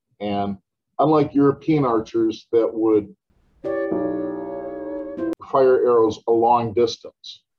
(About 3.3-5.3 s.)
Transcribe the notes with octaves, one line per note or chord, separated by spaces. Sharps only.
E4 G4 C#5 D5
B1 C#5
B3 E4 F4 C5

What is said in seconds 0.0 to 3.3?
And unlike European archers that would